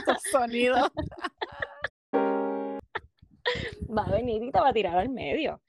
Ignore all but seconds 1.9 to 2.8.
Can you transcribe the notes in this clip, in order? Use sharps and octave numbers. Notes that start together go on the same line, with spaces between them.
G#3 C#4 G4 A#4